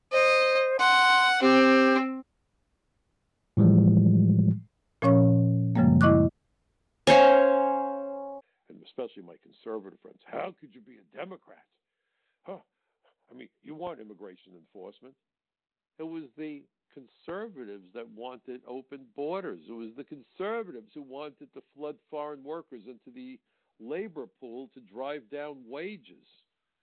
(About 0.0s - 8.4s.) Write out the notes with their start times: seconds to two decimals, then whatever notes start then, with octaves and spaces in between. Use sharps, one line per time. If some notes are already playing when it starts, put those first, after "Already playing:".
0.12 C5 D#5
0.79 F#5 C6
1.42 C4 G4
3.57 A2 E3 F3 G3 G#3
5.02 A#2 F3 C#4 C#5 C#6
5.76 F#2 C#3 F3 G3 G#3 A#3
6.01 E4 D#5 C#6 D6 F#6
7.07 C#4 C5 C#5 F5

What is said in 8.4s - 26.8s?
and especially my conservative friends, how could you be a Democrat? Huh? I mean, you want immigration enforcement. It was the conservatives that wanted open borders. It was the conservatives who wanted to flood foreign workers into the labor pool to drive down wages.